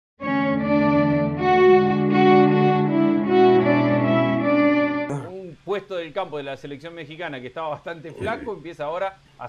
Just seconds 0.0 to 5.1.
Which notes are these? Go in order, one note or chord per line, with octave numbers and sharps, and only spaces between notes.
E2 D3 A3 C#4 C#5
D4 D5
F#4
D3 G#3 D4
F#4
F#4
E4
B2 G#3 C#4 E4 F#4
D4 D5
E4 E5
D4 D5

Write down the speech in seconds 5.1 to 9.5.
un puesto del campo de la selección mexicana que estaba bastante flaco, empieza ahora a